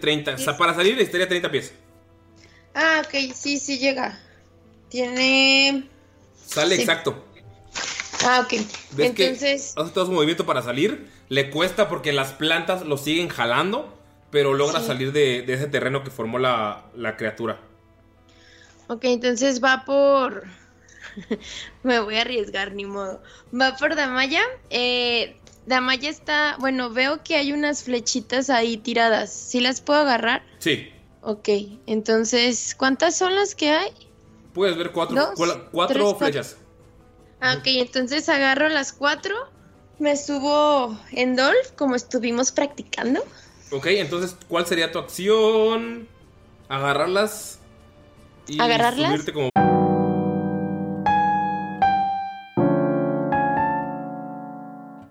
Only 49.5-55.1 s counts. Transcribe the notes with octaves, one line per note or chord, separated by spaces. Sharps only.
G2 D#3 F#3 B3 G5
G#5
G5
D3 F3 A3 C#4
G#5
A5